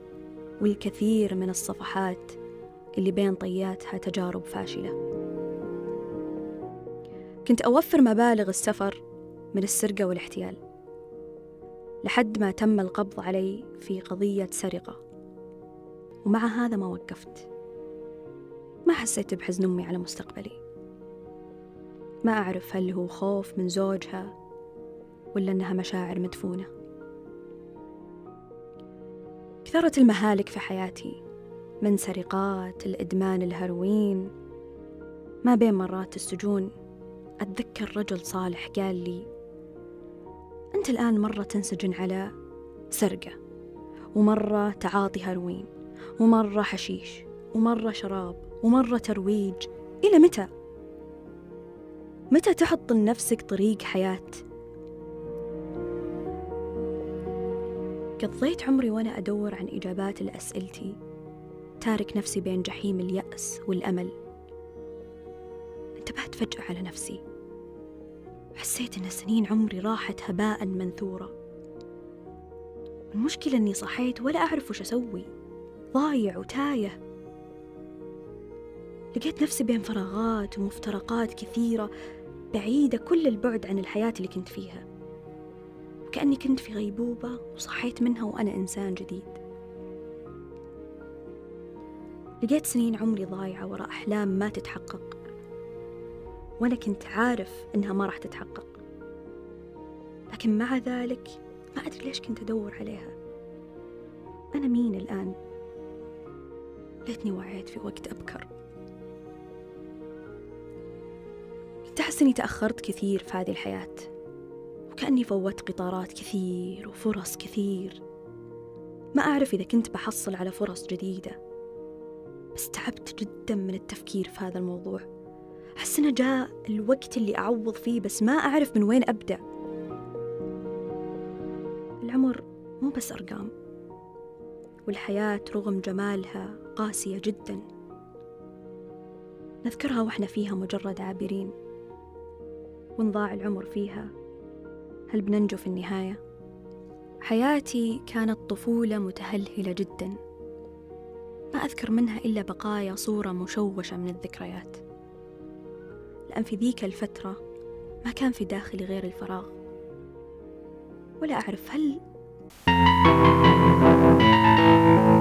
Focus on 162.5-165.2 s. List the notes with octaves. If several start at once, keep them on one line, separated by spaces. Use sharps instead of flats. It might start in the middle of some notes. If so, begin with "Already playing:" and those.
F2 A#5
B5
C3 E3 C#6
C6
F2 B5
C3 E3
A2 B5
A#5
A5
E3 A#5
A2